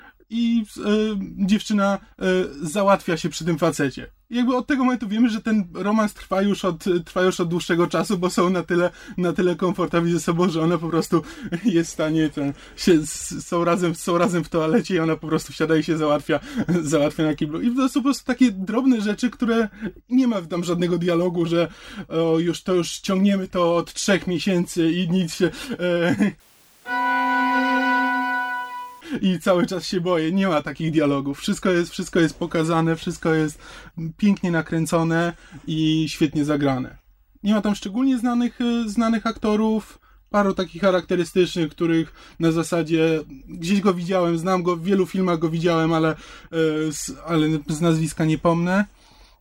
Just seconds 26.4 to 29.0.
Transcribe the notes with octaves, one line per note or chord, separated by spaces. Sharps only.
C4 B4 F#5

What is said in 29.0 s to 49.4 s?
i cały czas się boję. Nie ma takich dialogów. Wszystko jest, wszystko jest pokazane, wszystko jest pięknie nakręcone i świetnie zagrane. Nie ma tam szczególnie znanych, e, znanych aktorów, paru takich charakterystycznych, których na zasadzie gdzieś go widziałem, znam go, w wielu filmach go widziałem, ale, e, ale z nazwiska nie pomnę.